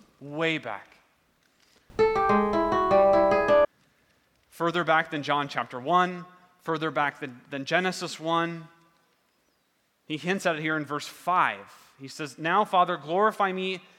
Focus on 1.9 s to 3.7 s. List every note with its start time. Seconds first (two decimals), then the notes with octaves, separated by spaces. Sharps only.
1.99 A4
2.15 G4
2.29 G#3
2.53 E4
2.72 F#4
2.91 G3
3.13 E4
3.31 G#4
3.48 D4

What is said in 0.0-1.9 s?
way back